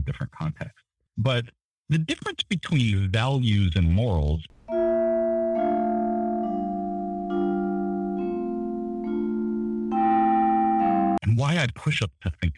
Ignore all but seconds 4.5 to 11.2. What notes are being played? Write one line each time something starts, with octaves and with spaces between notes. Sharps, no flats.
A#3 F4 E5
A3 D4 F4 F5
G3 D4 F4
G3 D4 F4
A3 C4 F4
A3 D4 F4
A3 C4 E4 G5
G3 C4 E4 F5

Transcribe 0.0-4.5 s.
different contexts. But the difference between values and morals